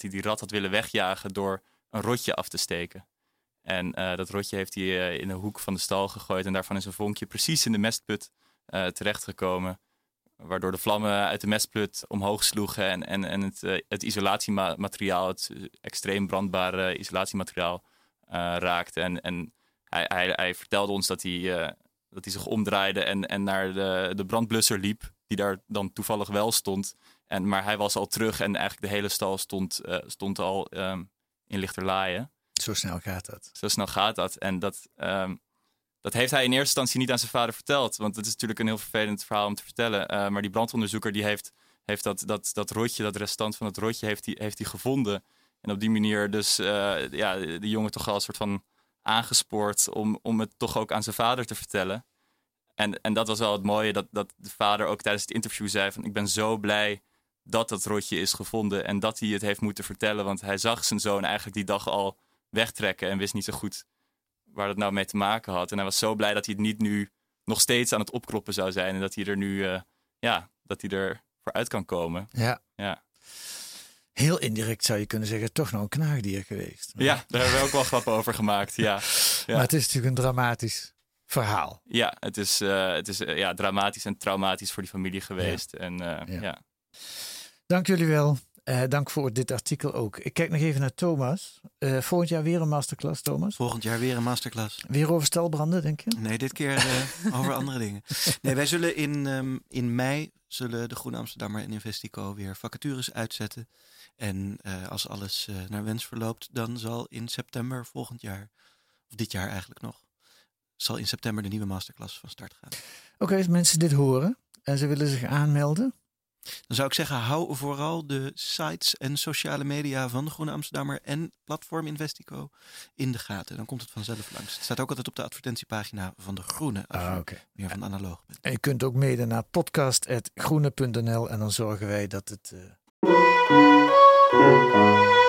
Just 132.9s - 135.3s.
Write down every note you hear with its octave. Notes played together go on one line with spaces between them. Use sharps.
F#3
F3 B4
D3 B4
C#5
B2 B4
C#3
B2
G#2 B4